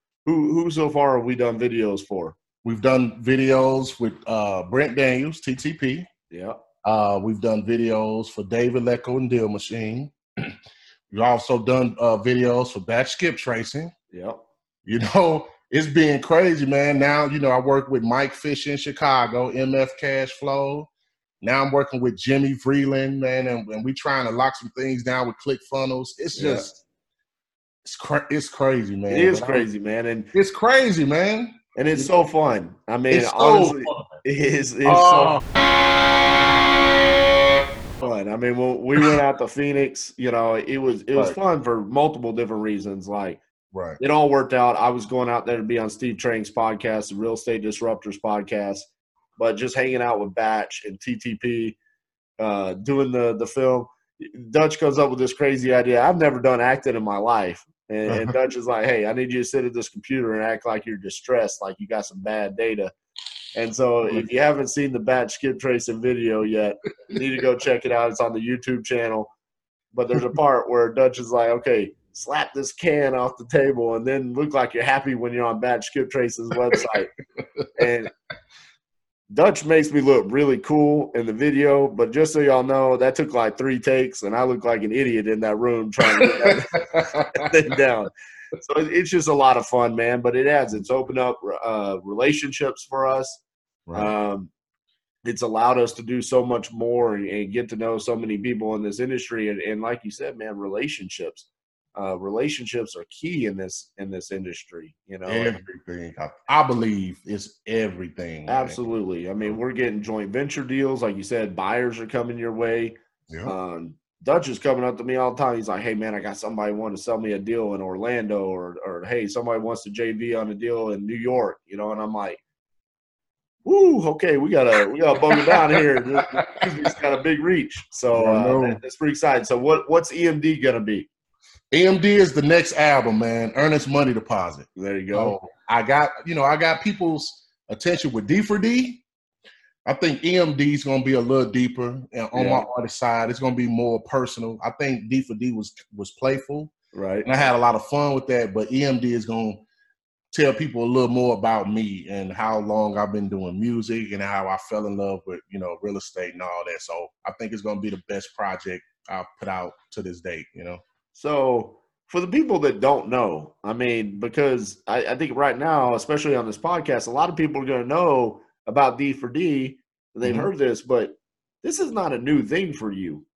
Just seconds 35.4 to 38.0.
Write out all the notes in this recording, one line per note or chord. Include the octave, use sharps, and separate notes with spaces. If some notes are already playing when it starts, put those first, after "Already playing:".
C#4 F4